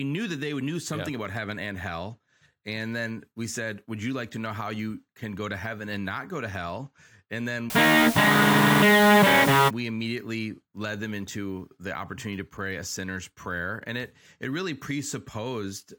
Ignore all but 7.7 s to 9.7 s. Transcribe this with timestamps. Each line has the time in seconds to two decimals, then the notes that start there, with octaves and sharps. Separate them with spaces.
7.76 A#3 D#4
8.16 D3 G#3
8.82 G#3
9.23 G3 C#4
9.48 C#3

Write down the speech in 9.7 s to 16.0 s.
we immediately led them into the opportunity to pray a sinner's prayer, and it it really presupposed.